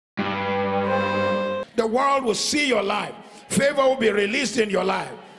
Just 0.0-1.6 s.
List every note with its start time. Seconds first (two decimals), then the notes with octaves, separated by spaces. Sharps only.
0.19 G2
0.87 C5